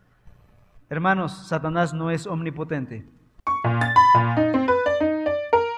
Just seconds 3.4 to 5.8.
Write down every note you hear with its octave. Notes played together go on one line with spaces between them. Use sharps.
C#6
A#2
A6
B5
A#2
D#4
C4
B4
D5
D#4
D5
A#4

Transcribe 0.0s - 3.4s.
Hermanos, Satanás no es omnipotente,